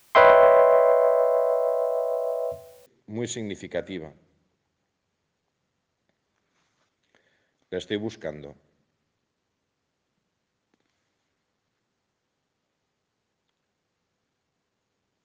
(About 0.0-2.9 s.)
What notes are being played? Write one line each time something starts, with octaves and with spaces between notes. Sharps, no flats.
B4 C#5 D#5 E5 G5 C6